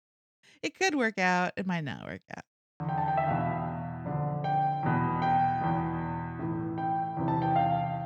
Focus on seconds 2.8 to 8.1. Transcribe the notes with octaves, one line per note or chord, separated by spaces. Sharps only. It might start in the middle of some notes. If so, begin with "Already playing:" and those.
Already playing: E2 D3
G5
A5
G5
E5
E2 B2 F5
F2 D3
G5
E2 B2
G5
E2 B2
A2 E3
G5
E2 C3 E3
A5
G5
F5